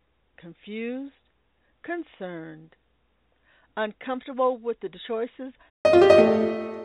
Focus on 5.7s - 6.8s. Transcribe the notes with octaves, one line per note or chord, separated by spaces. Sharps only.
D#5
F4
G4
D#5
A3